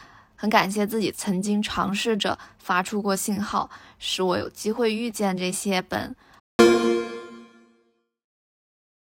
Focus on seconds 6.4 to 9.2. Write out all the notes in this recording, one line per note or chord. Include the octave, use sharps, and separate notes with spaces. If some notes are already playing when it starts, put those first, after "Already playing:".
A#3 F4 A#4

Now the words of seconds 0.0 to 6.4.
很感谢自己曾经尝试着发出过信号，使我有机会遇见这些本